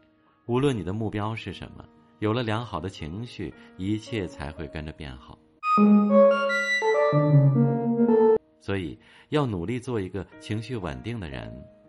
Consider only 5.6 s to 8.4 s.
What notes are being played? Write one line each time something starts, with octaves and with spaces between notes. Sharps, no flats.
D#6
G#3
C#5
F6
B6
A4
D5
D3
C#3
A#3
A#3
A4